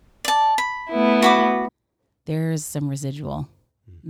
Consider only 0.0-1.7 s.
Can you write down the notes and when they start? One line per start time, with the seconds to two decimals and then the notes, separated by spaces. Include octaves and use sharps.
0.25 D5 A5
0.58 B5
0.91 A3 B3 E4
1.22 F#4 B5 D6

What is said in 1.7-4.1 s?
there's some residual mm-hmm.